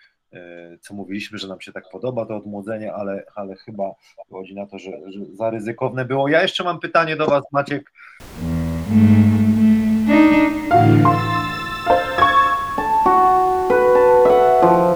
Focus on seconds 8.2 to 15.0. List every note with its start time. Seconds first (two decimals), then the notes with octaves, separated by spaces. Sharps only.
8.39 E2
8.88 G#2 A3
9.54 A3
10.08 D4 D#4
10.71 A2 D3 E3 F#4 F5
11.05 C6 E6 A6
11.86 C5 F5
12.18 C#6 G#6
12.78 A5
13.06 F#4
13.70 B4
13.95 A5
14.25 E5 F#5
14.62 F3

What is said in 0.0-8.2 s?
E, Co mówiliśmy, że nam się tak podoba to odmłodzenie, ale, ale chyba wychodzi na to, że, że za ryzykowne było. Ja jeszcze mam pytanie do Was, Maciek,